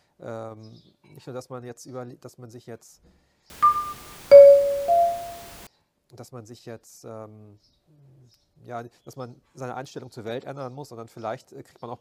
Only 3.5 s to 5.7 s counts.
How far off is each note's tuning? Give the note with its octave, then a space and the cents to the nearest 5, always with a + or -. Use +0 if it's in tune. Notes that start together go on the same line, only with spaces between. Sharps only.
D6 +35
C#5 +25
F5 -30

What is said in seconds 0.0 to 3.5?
ähm, nicht nur dass man jetzt über, dass man sich jetzt